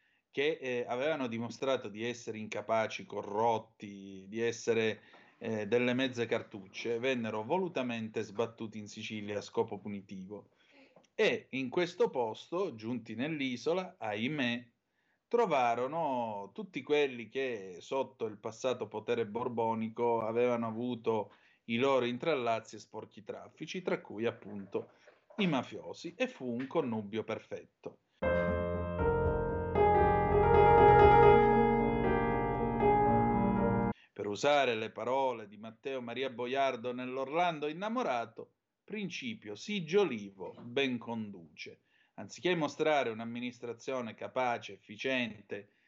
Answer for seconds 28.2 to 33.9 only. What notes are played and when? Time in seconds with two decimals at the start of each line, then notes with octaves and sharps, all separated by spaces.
28.22 F2 C5
28.48 F2
28.74 F2
28.99 F1 A#4
29.25 F1
29.49 F1
29.75 F2 G#4
29.95 G4
30.01 F1
30.26 F1
30.32 G#4
30.43 A#4
30.51 F2 G#4
30.66 A#4
30.77 C3 G#4
30.88 A#4
30.99 F1 G#4
31.11 A#4
31.23 G#4
31.28 A#3
31.53 A#3
31.79 A#1
32.04 A#3 G4
32.30 A#1
32.55 A#3
32.80 A#1 G#4
33.05 A#2
33.32 G3
33.56 A#2 A#4